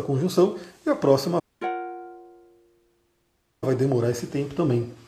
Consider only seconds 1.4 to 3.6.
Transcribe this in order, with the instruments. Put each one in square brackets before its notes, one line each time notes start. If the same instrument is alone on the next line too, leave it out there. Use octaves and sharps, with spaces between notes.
[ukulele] F4 A#4 C#5 F#5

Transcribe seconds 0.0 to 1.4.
conjunção, e a próxima